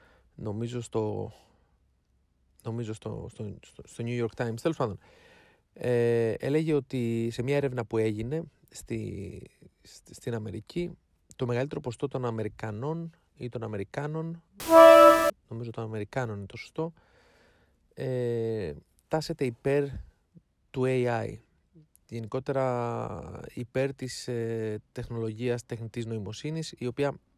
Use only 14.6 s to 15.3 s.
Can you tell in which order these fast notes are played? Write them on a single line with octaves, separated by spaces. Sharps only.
E4 E5 D5